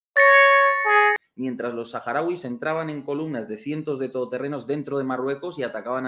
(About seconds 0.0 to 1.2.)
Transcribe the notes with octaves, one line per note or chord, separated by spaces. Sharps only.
C#5 A6 A#6 C#7
G#4